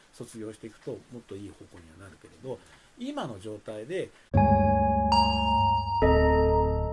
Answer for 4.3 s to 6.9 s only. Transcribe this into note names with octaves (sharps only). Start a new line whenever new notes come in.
D2 G2 G#3 C#5 G#5
A#5
D1 C4 A4 D#5